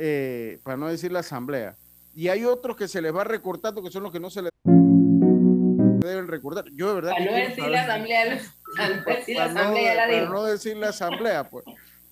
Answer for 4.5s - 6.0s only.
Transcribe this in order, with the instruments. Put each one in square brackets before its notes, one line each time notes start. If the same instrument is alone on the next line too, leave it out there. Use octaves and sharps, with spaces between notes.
[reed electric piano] A2 F3 A3 C#4 F4
F#3 B3 D#4 F#4
A#2 G3 C4 D#4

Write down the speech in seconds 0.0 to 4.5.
para no decir la asamblea. Y hay otros que se les va recortando, que son los que no se le